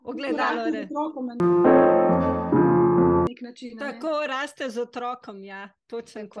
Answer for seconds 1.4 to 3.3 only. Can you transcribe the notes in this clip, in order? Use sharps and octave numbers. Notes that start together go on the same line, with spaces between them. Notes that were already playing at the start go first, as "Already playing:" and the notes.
Already playing: F3
C4 D#4 A4 C#5
F2
C#3 F3
F2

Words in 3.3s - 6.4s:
Tako raste z otrokom, ja, točno tako.